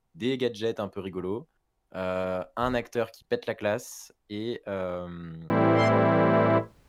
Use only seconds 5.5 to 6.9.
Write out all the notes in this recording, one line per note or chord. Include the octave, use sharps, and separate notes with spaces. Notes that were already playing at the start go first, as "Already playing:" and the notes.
Already playing: A2 E3 G3 C4 E4
C6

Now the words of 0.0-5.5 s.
des gadgets un peu rigolos, un acteur qui pète la classe et,